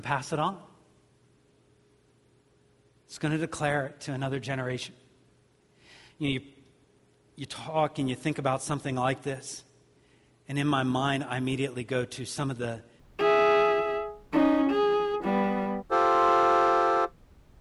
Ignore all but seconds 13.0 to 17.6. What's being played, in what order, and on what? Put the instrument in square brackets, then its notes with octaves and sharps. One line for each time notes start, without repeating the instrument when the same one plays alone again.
[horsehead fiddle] G#4 E5
C#4 D#4
G#4
G3 B3
[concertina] F4 G4 A4 C5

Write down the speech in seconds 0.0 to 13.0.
pass it on. It's going to declare it to another generation. You, know, you, you talk and you think about something like this, and in my mind, I immediately go to some of the